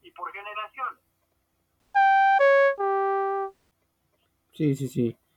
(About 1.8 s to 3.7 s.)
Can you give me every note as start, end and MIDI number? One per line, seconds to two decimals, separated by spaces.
1.96 2.36 79
2.39 2.71 73
2.80 3.45 67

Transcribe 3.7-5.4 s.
Sí, sí, sí.